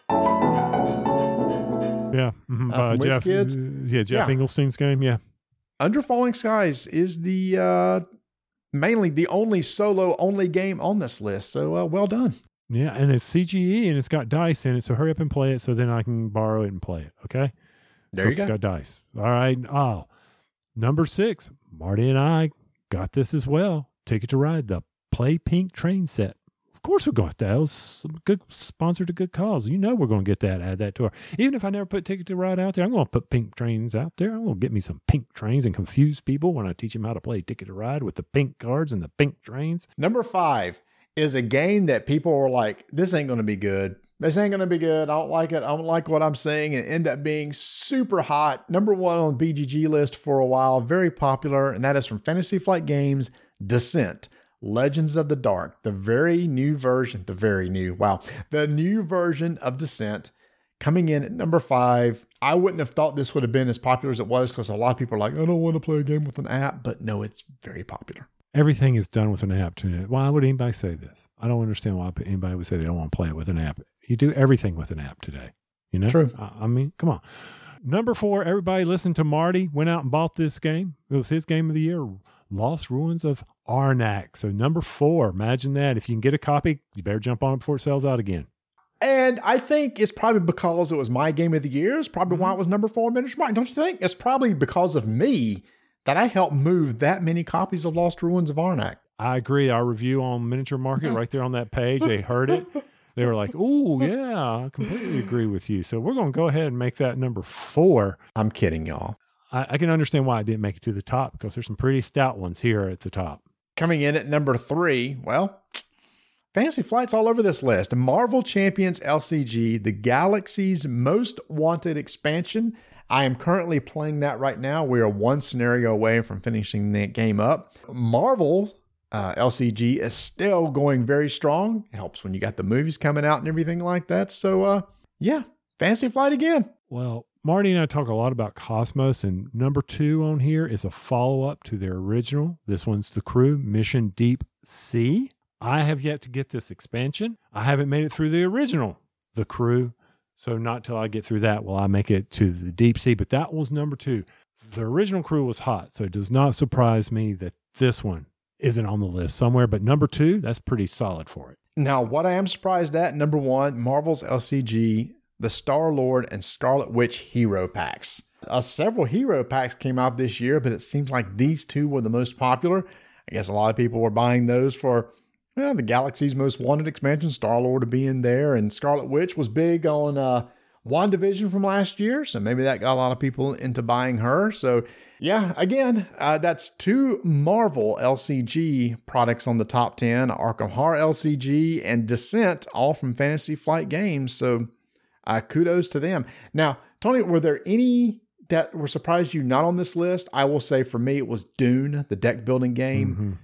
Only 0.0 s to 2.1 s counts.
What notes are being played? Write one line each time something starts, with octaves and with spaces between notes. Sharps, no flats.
F#2 F#3 A3 E4 A5
B5
E2 B2 B3 A5
F#5
C#2 B2 F#3 A3 F#5
C#3 F#3 A3 C#4 A5
C#2 B2 A3 E4
B2 A3 E4